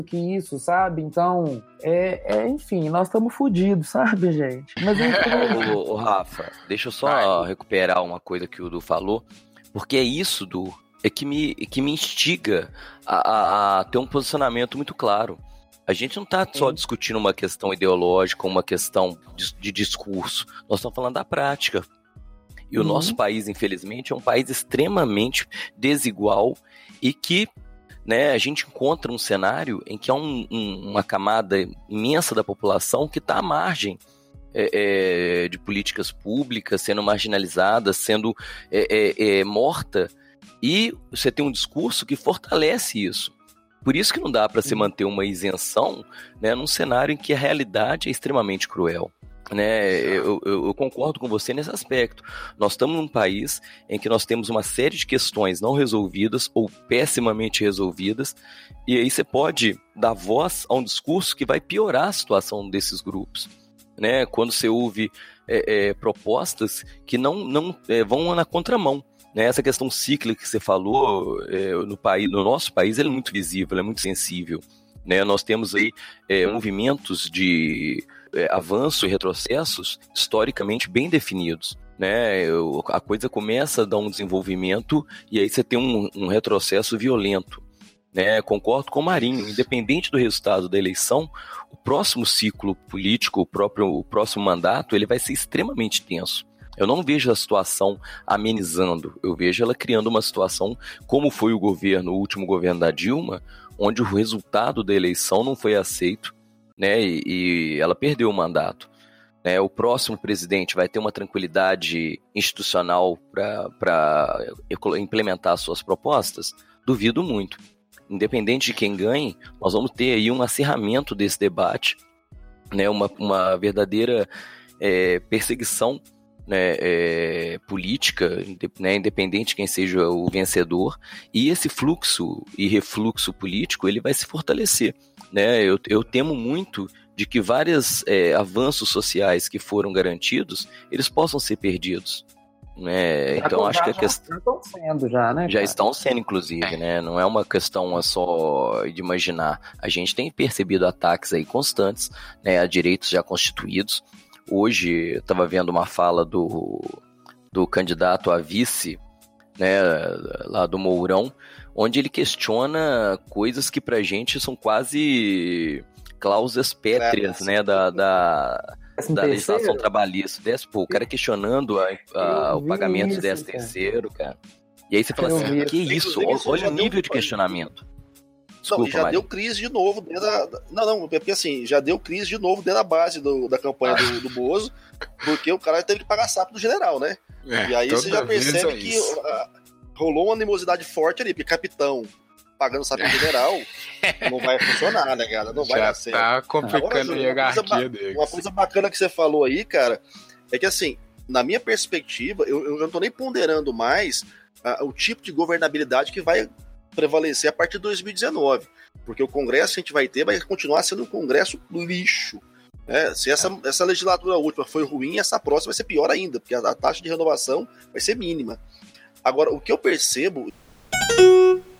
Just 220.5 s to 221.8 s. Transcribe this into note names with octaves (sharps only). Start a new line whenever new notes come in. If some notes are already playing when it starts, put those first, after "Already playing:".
F#5
G5
A#4
F#4